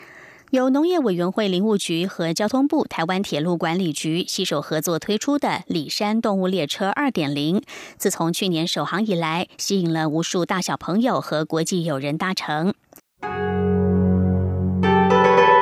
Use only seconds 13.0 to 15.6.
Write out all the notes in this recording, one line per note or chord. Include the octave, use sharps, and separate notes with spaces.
F#2 C#3 F#3 F#4 G#4
G4 A4
A4 B4
B4 C#5
A4 B4